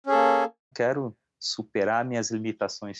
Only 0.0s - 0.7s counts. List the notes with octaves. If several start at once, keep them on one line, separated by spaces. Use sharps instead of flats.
A#3 C#4 G#4 A4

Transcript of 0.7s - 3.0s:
quero superar minhas limitações